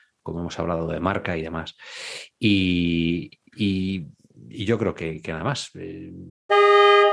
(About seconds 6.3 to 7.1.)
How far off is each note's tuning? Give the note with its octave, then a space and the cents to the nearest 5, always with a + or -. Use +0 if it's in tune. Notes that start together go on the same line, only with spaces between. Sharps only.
G#4 -35 D#5 -5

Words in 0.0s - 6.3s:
como hemos hablado, de marca y demás. Y, yo creo que, nada más. Eh,